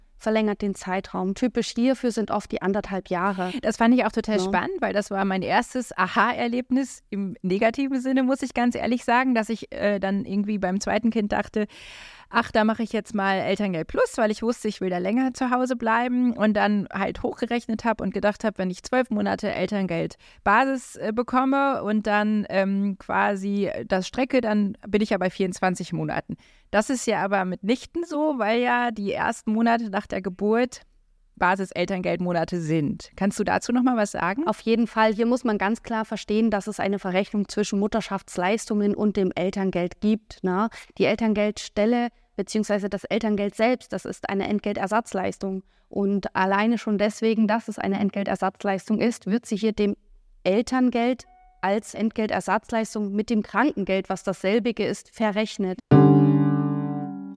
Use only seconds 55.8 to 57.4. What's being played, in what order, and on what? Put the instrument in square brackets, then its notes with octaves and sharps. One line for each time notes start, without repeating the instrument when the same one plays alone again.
[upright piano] D3 [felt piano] G3 C#4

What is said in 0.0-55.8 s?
verlängert den Zeitraum. Typisch hierfür sind oft die anderthalb Jahre. Das fand ich auch total ja. spannend, weil das war mein erstes Aha-Erlebnis im negativen Sinne, muss ich ganz ehrlich sagen, dass ich äh, dann irgendwie beim zweiten Kind dachte, ach, da mache ich jetzt mal Elterngeld Plus, weil ich wusste, ich will da länger zu Hause bleiben und dann halt hochgerechnet habe und gedacht habe, wenn ich zwölf Monate Elterngeld Basis äh, bekomme und dann ähm, quasi das strecke, dann bin ich ja bei 24 Monaten. Das ist ja aber mitnichten so, weil ja die ersten Monate nach der Geburt Basiselterngeldmonate sind. Kannst du dazu noch mal was sagen? Auf jeden Fall. Hier muss man ganz klar verstehen, dass es eine Verrechnung zwischen Mutterschaftsleistungen und dem Elterngeld gibt. Ne? Die Elterngeldstelle beziehungsweise das Elterngeld selbst, das ist eine Entgeltersatzleistung. Und alleine schon deswegen, dass es eine Entgeltersatzleistung ist, wird sie hier dem Elterngeld als Entgeltersatzleistung mit dem Krankengeld, was dasselbige ist, verrechnet.